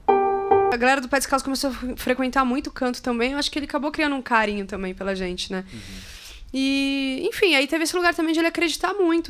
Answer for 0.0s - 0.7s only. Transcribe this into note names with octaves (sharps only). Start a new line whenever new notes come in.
G4 G5
G4 G5